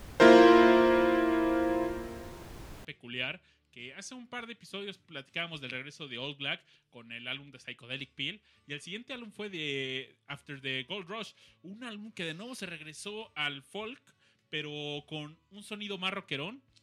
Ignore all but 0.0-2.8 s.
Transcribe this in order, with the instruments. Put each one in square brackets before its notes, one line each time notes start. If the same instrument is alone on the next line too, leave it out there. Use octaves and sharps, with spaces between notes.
[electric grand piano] A#3 E4 F4 A#4 C5